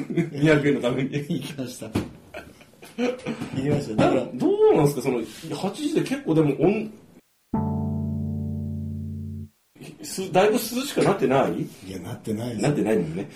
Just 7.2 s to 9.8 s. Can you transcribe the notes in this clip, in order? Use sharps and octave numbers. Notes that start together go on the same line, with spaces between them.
F#2 D3 G3 A3